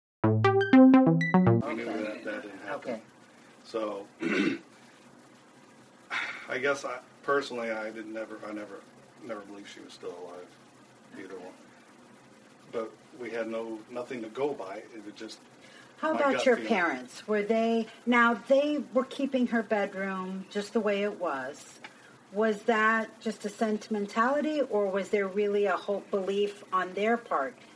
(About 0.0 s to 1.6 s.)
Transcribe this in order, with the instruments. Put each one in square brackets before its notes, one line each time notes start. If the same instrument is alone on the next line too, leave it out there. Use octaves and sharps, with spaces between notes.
[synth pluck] A2
G4
G6
C4
C4
E3
B6
F#3
A#2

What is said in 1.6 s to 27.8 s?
Oh, We knew that that didn't happen. Okay. So I guess I personally I didn't never I never never believed she was still alive. Either one. But we had no nothing to go by. It was just How my about your feeling. parents? Were they now they were keeping her bedroom just the way it was? Was that just a sentimentality, or was there really a hope belief on their part